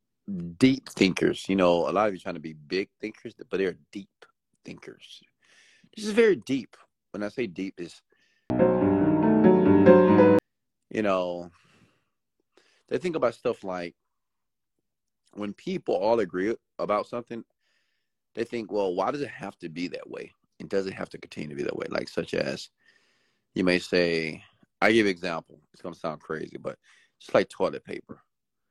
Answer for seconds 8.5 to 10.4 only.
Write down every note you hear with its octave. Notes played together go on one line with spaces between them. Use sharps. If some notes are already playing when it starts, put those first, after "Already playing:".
Already playing: B1
F#3 C5
G2
D#3
A3
F#3
G2
F#3 C5
G#2
B4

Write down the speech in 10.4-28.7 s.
you know, they think about stuff like when people all agree about something, they think, well, why does it have to be that way? It doesn't have to continue to be that way. Like such as you may say, I give example. It's gonna sound crazy, but just like toilet paper.